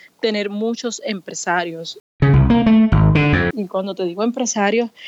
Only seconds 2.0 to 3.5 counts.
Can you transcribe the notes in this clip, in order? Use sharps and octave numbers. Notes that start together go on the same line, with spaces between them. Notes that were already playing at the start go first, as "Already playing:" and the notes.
C#3
C2
A#3
A3
G#1
D3
F2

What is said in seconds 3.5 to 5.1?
Y cuando te digo empresarios,